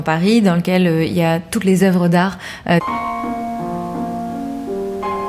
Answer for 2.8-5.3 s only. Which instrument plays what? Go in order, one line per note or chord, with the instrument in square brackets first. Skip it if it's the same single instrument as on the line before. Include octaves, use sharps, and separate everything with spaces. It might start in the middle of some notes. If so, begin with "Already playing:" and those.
[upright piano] C6
A#3 A#5 C#6
A#3
F3
A#3
C#4
G3
G3 G#5 C6